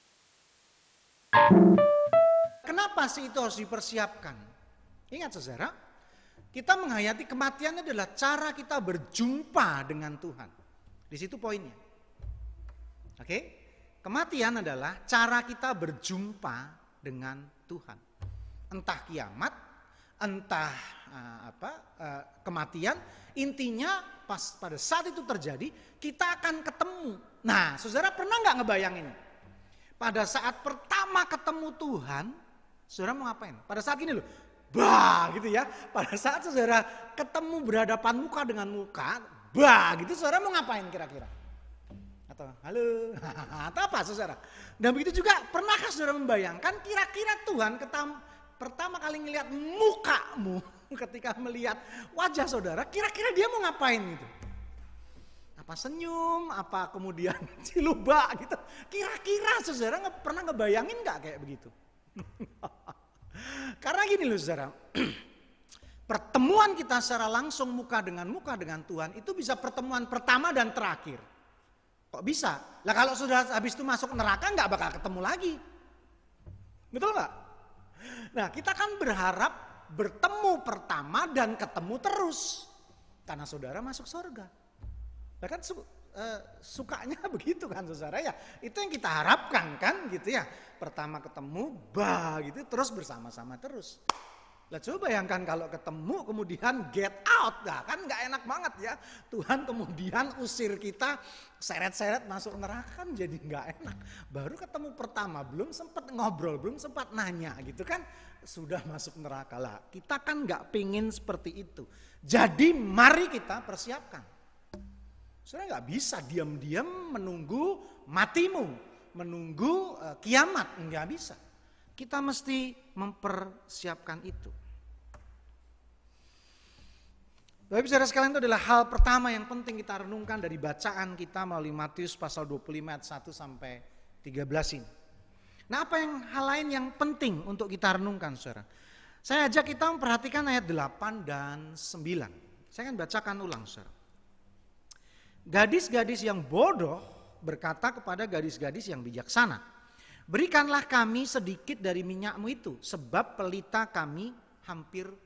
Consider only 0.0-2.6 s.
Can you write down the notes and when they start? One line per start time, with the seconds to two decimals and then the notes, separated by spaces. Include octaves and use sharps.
1.33 D5 A5 A#5 C6 G#6
1.51 F#3 G#3 E4 F4
1.78 D5
2.13 E5